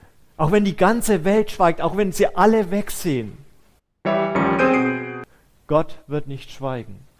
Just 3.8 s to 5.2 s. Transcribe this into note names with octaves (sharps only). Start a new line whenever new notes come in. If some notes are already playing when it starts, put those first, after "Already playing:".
E3 G3 C#5 E5
A1 D#3 F3 G3 C#4 C#7
C4 G#4 C5 G6 D7 D#7
B2 G#4 C7 D7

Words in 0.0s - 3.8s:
auch wenn die ganze Welt schweigt, auch wenn sie alle wegsehen,